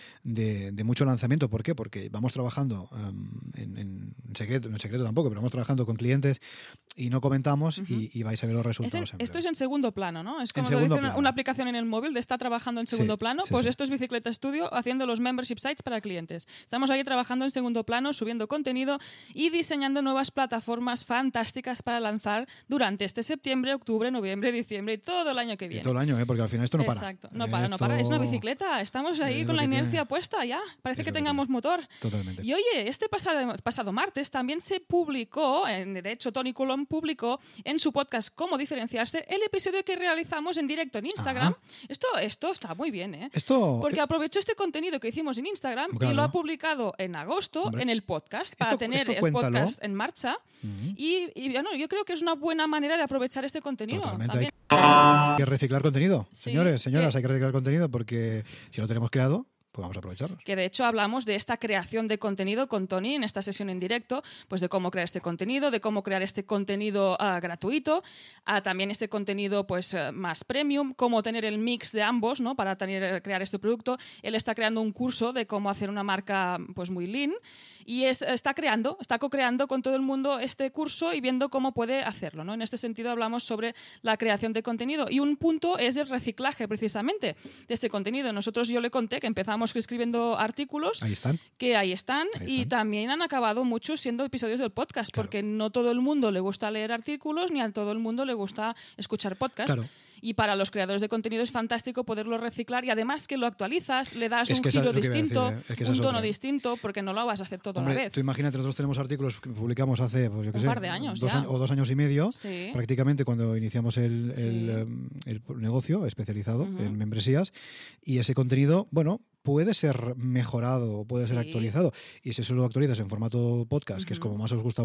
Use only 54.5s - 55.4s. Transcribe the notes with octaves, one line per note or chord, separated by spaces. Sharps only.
D3
F#3
D3